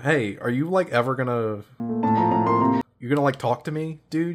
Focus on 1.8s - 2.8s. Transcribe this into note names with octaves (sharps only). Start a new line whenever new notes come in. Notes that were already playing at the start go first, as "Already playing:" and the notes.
Already playing: A#2
A3
A2 A5
F3 A#5
A2 A#5
A#3 C6
C3 A#5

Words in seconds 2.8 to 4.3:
You're gonna like talk to me, dude?